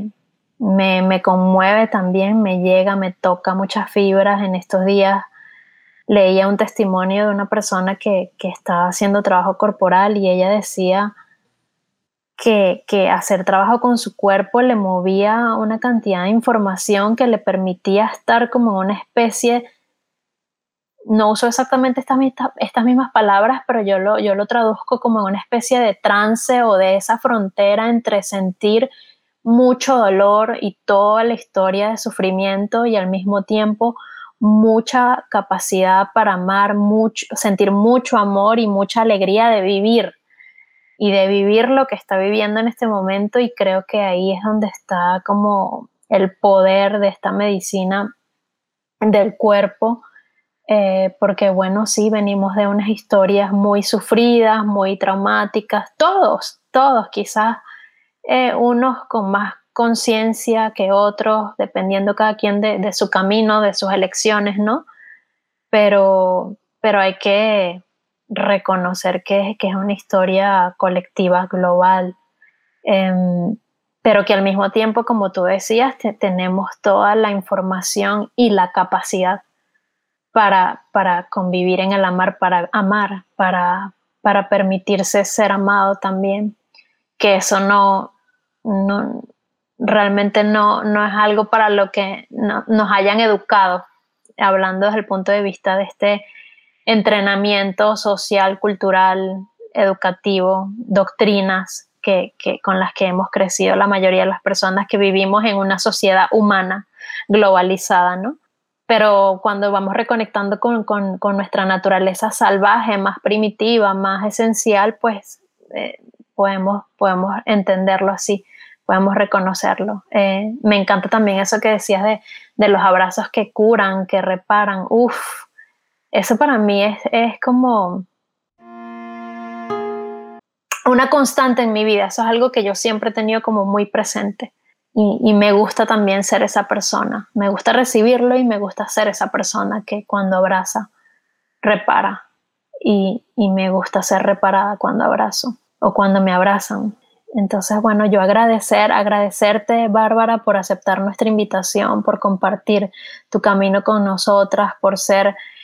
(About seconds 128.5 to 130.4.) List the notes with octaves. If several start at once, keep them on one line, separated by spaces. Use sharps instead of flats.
A#3 F4
G#4